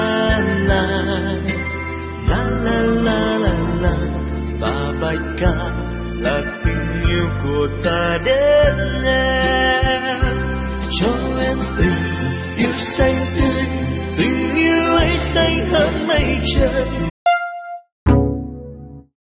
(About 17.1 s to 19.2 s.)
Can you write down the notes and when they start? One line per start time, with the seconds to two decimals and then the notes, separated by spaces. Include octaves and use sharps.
17.26 F5
18.06 D2 A2 C#3 B3